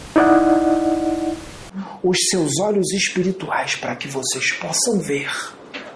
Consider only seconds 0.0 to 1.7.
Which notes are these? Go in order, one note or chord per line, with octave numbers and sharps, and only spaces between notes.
D#4 E4 D5 D#5 F#5